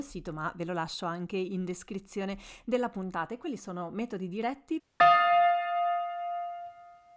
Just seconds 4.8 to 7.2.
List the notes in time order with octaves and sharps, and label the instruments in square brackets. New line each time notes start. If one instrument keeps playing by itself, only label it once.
[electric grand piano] F5 D#6 A6